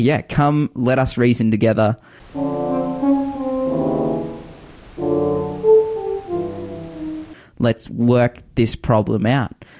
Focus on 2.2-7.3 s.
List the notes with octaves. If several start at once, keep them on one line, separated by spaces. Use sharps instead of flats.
F2 D3 C#4
C4
C#4
C4
D#2 C#3 E3
F#2 D3 F4
A4
G4
G2 E3 F4
E4
D#4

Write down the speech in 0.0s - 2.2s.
yeah, come, let us reason together.